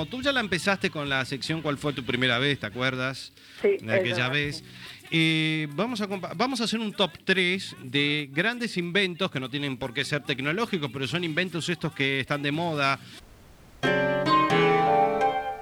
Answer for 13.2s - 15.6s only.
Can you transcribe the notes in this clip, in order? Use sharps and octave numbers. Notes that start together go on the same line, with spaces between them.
C#3 F#3 C4 D4 D5
D3 D#4 C6
C#3 E3 G#3 A3 B3 E4 G5
A4 D5 F5
C5